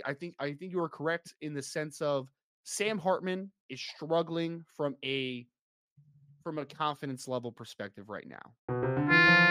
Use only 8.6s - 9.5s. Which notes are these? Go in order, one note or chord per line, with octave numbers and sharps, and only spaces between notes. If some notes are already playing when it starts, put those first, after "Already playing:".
B2
C3
D3
E3 F4
F3